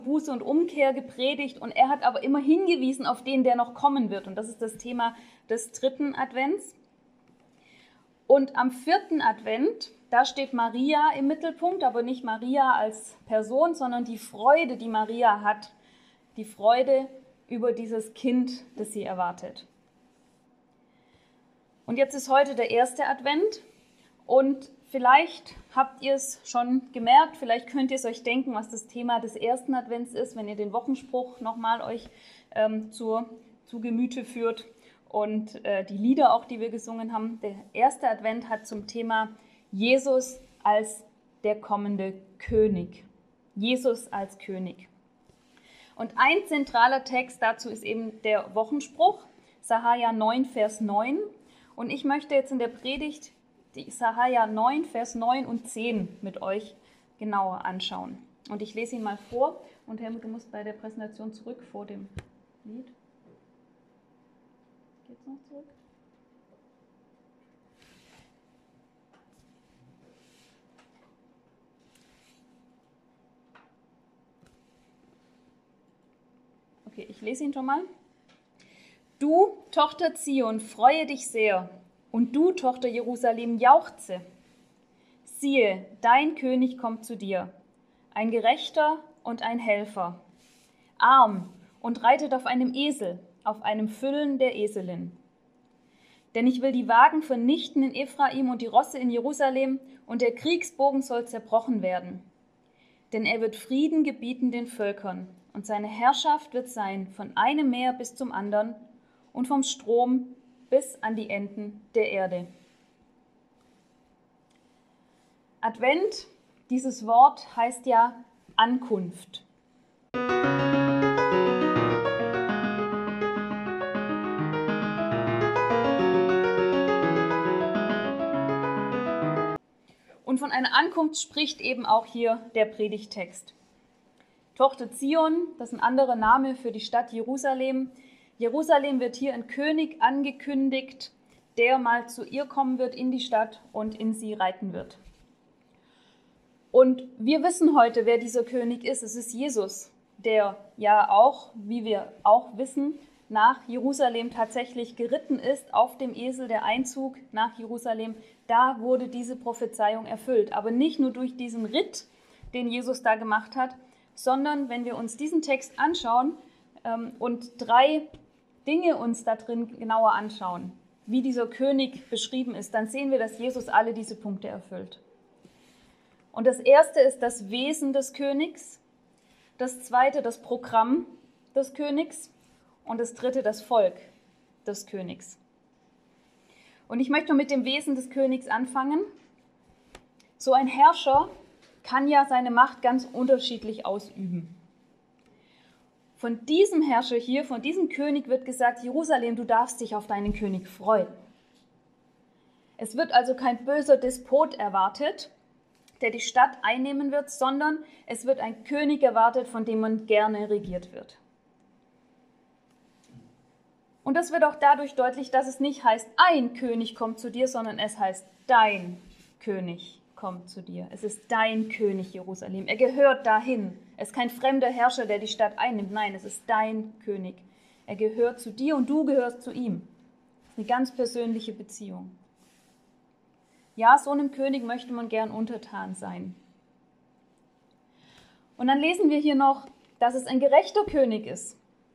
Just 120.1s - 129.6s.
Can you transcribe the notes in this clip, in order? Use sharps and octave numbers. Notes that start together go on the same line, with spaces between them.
B3
F#4
C#3
C#4
C#3
C#3
G#4
B4
F#3
B3
D#4
A#2
A#4
C#5
A#3
F#4
G#3
G#3
G#4
G#3
G#3
G#4
G#3
G#3
F#4
C#5
G#3
D#4
F#4
D#3
A#4
G#3
G#3
E4
A#2
A#2
G#4
B4
A#3
C#4
F#3
F#3
F#4
A#4
F#3
C#4
G#4
E3
G#4
B4
F#3
E4
G#3
G#3
C#4
E4
C#3
G#4
B4
G#3
B3
E4
D#3
G#4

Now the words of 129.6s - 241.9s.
Und von einer Ankunft spricht eben auch hier der Predigtext. Tochter Zion, das ist ein anderer Name für die Stadt Jerusalem. Jerusalem wird hier ein König angekündigt, der mal zu ihr kommen wird in die Stadt und in sie reiten wird. Und wir wissen heute, wer dieser König ist. Es ist Jesus der ja auch, wie wir auch wissen, nach Jerusalem tatsächlich geritten ist, auf dem Esel der Einzug nach Jerusalem, da wurde diese Prophezeiung erfüllt. Aber nicht nur durch diesen Ritt, den Jesus da gemacht hat, sondern wenn wir uns diesen Text anschauen ähm, und drei Dinge uns da drin genauer anschauen, wie dieser König beschrieben ist, dann sehen wir, dass Jesus alle diese Punkte erfüllt. Und das erste ist das Wesen des Königs, das zweite das Programm des Königs und das dritte das Volk des Königs. Und ich möchte mit dem Wesen des Königs anfangen. So ein Herrscher kann ja seine Macht ganz unterschiedlich ausüben. Von diesem Herrscher hier, von diesem König wird gesagt, Jerusalem, du darfst dich auf deinen König freuen. Es wird also kein böser Despot erwartet, der die Stadt einnehmen wird, sondern es wird ein König erwartet, von dem man gerne regiert wird. Und das wird auch dadurch deutlich, dass es nicht heißt, ein König kommt zu dir, sondern es heißt, dein König kommt zu dir. Es ist dein König Jerusalem. Er gehört dahin. Er ist kein fremder Herrscher, der die Stadt einnimmt. Nein, es ist dein König. Er gehört zu dir und du gehörst zu ihm. Das ist eine ganz persönliche Beziehung. Ja, so einem König möchte man gern untertan sein. Und dann lesen wir hier noch, dass es ein gerechter König ist